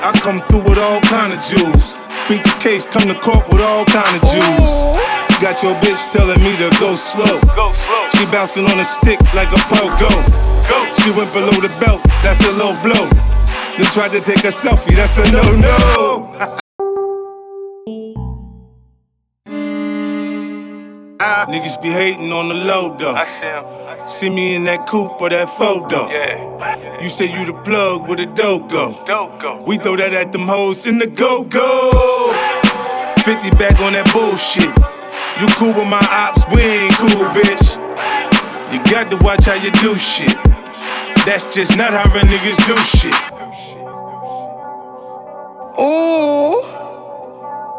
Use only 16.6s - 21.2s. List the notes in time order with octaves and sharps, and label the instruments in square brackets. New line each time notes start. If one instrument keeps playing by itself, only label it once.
[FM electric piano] G4
G4
A3
B1
[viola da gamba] G#3 D4